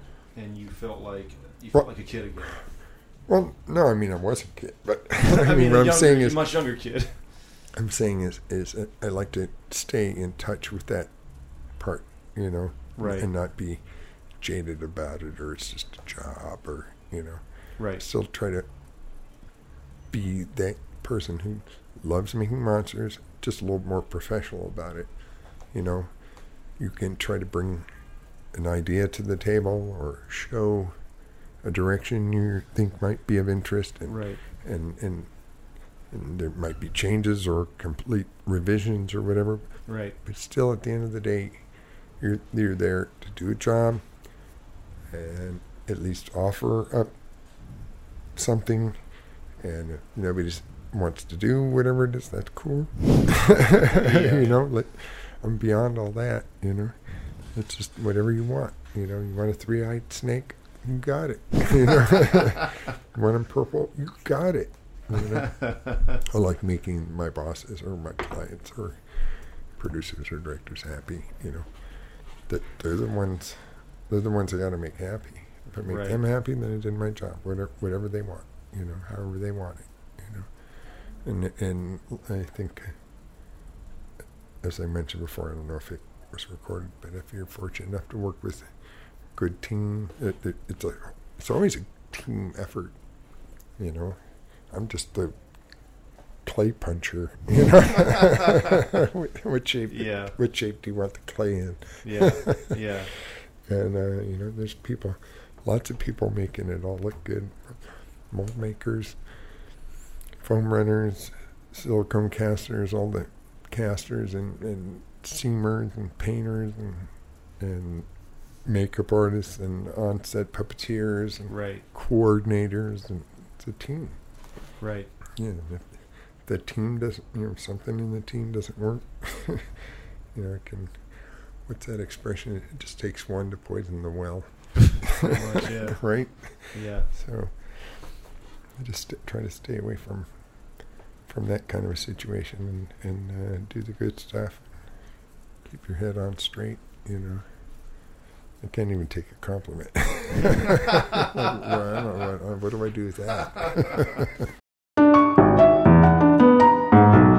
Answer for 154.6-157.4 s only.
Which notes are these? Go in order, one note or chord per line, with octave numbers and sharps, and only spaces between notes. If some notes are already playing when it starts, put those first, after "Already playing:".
D4
C#6
G#1
E5
E2
F#5
D4
B3
A#5
G#2
B1